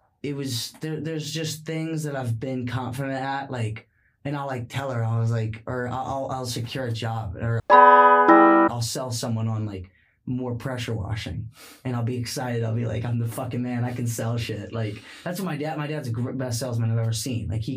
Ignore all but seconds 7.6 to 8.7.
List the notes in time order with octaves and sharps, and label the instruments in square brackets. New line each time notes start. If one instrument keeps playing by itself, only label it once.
[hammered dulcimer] B3 G#4 [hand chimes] D5 B5
[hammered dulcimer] G3 [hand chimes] E4 E6 A#6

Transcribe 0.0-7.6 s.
it was there there's just things that i've been confident at like and i'll like tell her i was like or i'll i'll secure a job or